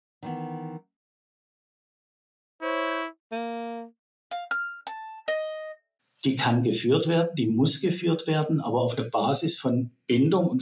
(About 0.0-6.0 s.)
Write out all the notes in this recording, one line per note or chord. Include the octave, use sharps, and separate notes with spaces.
D#3 E3 B3
E4 C5 C#5
A#3
F5
F6
A5
D#5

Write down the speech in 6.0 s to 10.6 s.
die kann geführt werden, die muss geführt werden, aber auf der Basis von Bindung und